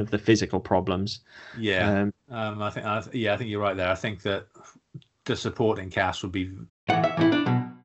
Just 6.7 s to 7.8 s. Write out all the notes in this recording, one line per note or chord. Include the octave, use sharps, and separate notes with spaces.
A2 E3 F#5
E5
A2 E3 E4
D4
B2 F#3